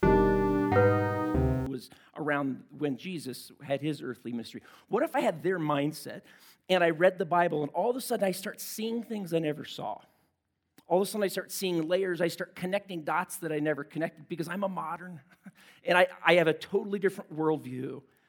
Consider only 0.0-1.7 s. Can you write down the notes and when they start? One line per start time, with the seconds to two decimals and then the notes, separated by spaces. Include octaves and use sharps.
0.03 F1 B2 D#3 G3 D4
0.72 G#2 D#4 B4 F#5
1.34 D2 C3